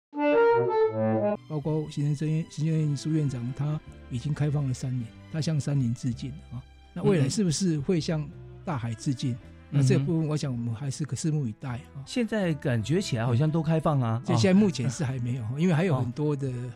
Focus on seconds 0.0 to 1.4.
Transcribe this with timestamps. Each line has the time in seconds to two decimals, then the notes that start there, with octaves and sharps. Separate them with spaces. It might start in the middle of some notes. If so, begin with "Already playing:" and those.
0.15 D4
0.33 A#4
0.51 B2
0.67 A4
0.86 A2
1.17 G#3